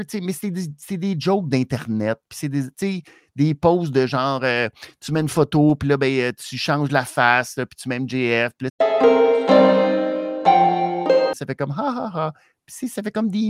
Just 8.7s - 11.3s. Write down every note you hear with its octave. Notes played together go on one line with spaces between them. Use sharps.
G#4 A4 E5
C4 A#4
G3 C4 D#4 D5
F3 F#5 G5
D#4 C5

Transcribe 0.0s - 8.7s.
tu sais, mais c'est des, c'est des jokes d'Internet. Puis c'est des, tu sais, des posts de genre, euh, tu mets une photo, puis là, ben, euh, tu changes la face, puis tu mets MJF, puis là,